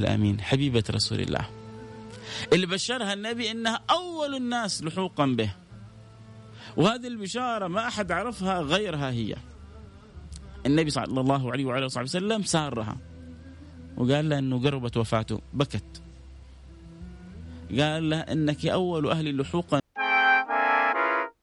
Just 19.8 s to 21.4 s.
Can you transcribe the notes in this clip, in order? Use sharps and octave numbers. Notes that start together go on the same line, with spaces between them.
A3 C4 G#4 G5
A#3 C4 D4 A4 E5 G#5
C#4 E4 F4 G#4 A#4 B4